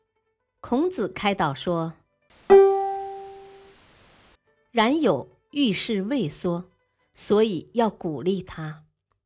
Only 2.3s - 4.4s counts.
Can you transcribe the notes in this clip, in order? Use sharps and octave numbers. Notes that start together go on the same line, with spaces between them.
G4 G5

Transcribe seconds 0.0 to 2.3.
孔子开导说